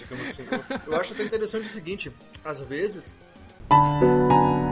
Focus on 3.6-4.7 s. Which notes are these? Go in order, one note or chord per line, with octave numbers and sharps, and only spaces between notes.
D3 A5 B5
F#3 B3
D3 G#5 A#5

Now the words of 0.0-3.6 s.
Digamos assim. Eu, eu acho até interessante o seguinte: às vezes.